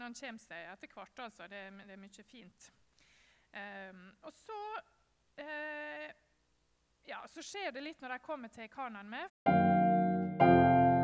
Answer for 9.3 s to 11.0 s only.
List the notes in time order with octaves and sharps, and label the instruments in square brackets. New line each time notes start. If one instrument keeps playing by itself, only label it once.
[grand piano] F#2 D#3 F#3 A#3 F5 G5
F2 C3 F3 F5 G5